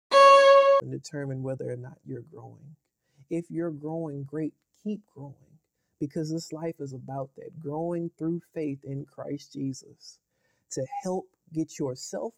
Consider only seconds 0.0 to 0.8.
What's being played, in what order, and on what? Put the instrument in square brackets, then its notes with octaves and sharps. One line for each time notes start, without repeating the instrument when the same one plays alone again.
[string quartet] C#5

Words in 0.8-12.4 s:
and determine whether or not you're growing. If you're growing, great, keep growing because this life is about that growing through faith in Christ Jesus to help get yourself